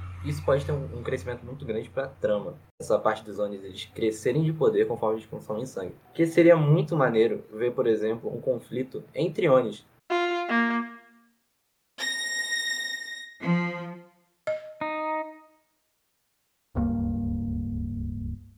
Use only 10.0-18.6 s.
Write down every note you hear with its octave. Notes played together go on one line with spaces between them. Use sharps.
F4
A#3
A#6
F3
D#5
D#4
D1 C#2 G2 A#3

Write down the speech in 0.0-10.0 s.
isso pode ter um, crescimento muito grande pra trama. Essa parte dos Onis, eles crescerem de poder conforme eles consomem sangue. Porque seria muito maneiro ver, por exemplo, um conflito entre Onis.